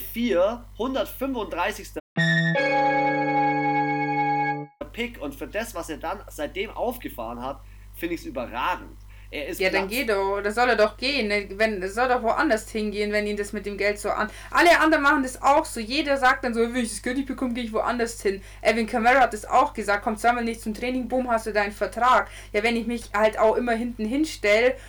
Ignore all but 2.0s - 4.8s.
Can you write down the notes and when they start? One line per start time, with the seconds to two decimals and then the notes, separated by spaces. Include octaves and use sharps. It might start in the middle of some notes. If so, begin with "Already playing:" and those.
2.17 E3 A6 A#6
2.55 D3 C5 C#5 G#5 C#7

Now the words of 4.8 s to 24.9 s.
Pick und für das, was er dann seitdem aufgefahren hat, finde ich es überragend. Er ist ja, Platz. dann geh doch. Das soll er doch gehen. Ne? Wenn, das soll doch woanders hingehen, wenn ihn das mit dem Geld so an. Alle anderen machen das auch so. Jeder sagt dann so, wenn ich das Geld nicht bekomme, gehe ich woanders hin. Evan Kamara hat das auch gesagt. Komm zweimal nicht zum Training, bumm, hast du deinen Vertrag. Ja, wenn ich mich halt auch immer hinten hinstelle